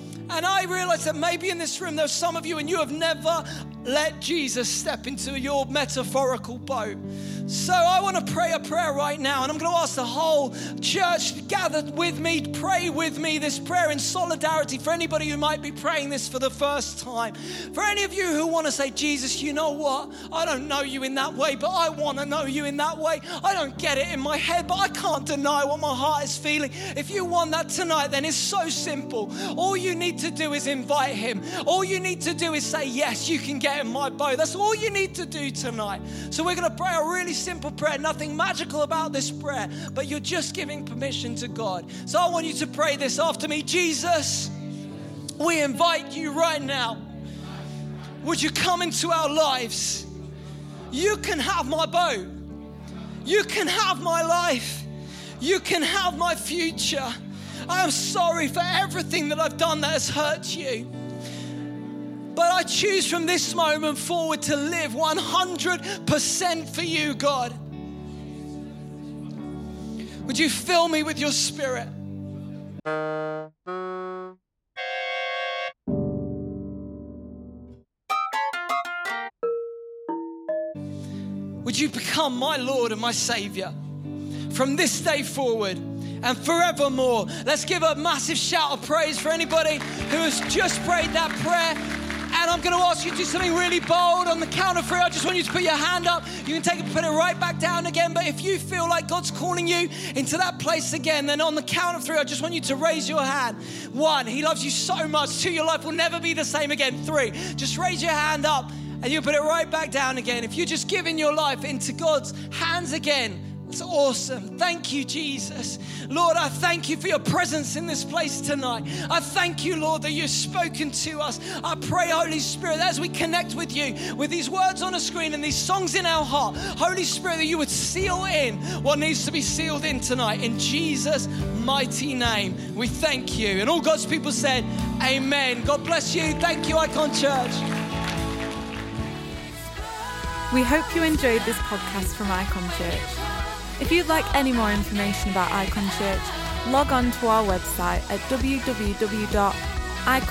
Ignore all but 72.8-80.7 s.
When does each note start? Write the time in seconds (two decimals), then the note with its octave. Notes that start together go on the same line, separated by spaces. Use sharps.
72.86 D#3
73.67 F#3
74.77 C5 C#5 D#5 F5 F#5 C#6
75.87 D#1 G2 B2 D3 G#3 D5
78.10 G5 D#6 E6
78.33 C#5 A5 B5 C6
78.53 F4
78.69 F5 C#6 D#6 E6
78.85 F4
79.05 A#3 F#4 G4
79.43 A#4
80.09 E4
80.49 D#5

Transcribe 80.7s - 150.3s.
Would you become my Lord and my Savior from this day forward and forevermore? Let's give a massive shout of praise for anybody who has just prayed that prayer. And I'm going to ask you to do something really bold on the count of three. I just want you to put your hand up. You can take it, put it right back down again. But if you feel like God's calling you into that place again, then on the count of three, I just want you to raise your hand. One, He loves you so much. Two, your life will never be the same again. Three, just raise your hand up and you put it right back down again. If you're just giving your life into God's hands again, it's awesome. Thank you, Jesus. Lord, I thank you for your presence in this place tonight. I thank you, Lord, that you've spoken to us. I pray, Holy Spirit, as we connect with you, with these words on a screen and these songs in our heart, Holy Spirit, that you would seal in what needs to be sealed in tonight. In Jesus' mighty name, we thank you. And all God's people said, Amen. God bless you. Thank you, IKON Church. We hope you enjoyed this podcast from IKON Church. If you'd like any more information about IKON Church, log on to our website at www.ikon.church.